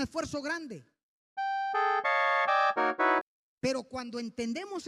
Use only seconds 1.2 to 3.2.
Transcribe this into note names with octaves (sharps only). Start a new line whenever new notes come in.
G5
G#4 A4 G5
C#5 D#5 F5 A5 C#6
D5 D#5 G5 G#5 D6 E6
A#3 D#4 F#4 A#4 C#5
D#4 E4 F#4 B4 C#5